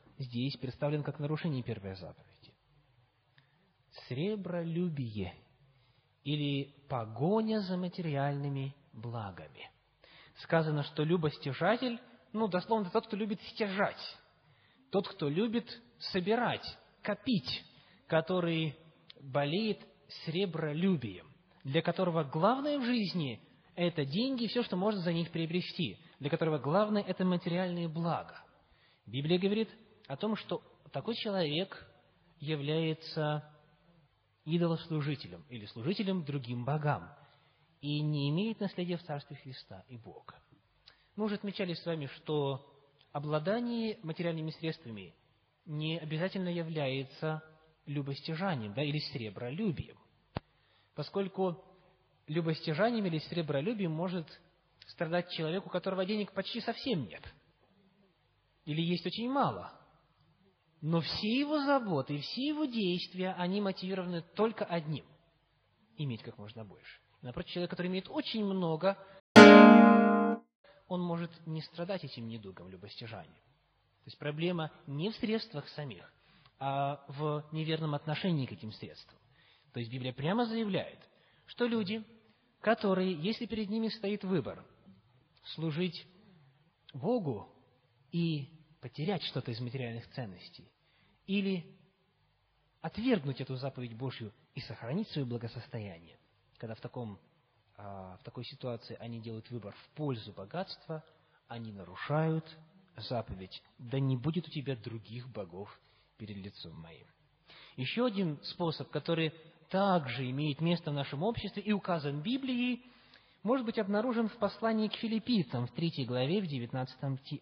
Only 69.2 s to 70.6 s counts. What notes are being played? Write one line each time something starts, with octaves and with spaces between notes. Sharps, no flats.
G#3 A#3 D4